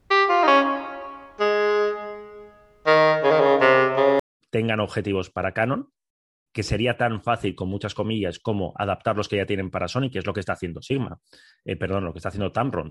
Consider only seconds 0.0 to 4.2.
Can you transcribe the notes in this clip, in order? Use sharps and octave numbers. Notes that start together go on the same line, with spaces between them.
G4
F4
D#4
C#4
G#3
D#3
C#3
D#3
C#3
C3
C#3